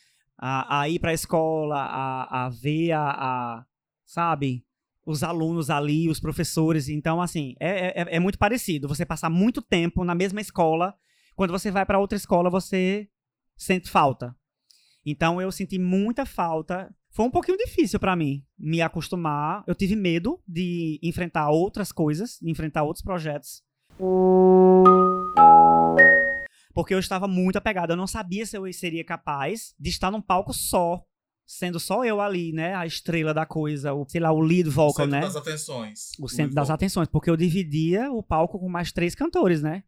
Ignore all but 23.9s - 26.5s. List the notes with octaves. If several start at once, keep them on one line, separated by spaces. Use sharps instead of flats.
F#3
D#6
E2 G#5 E6
C#5 A#6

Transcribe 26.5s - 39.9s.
porque eu estava muito apegado. Eu não sabia se eu seria capaz de estar num palco só, sendo só eu ali, né, a estrela da coisa, o, sei lá, o lead vocal, Centro né? das atenções. o centro das atenções, porque eu dividia o palco com mais três cantores, né?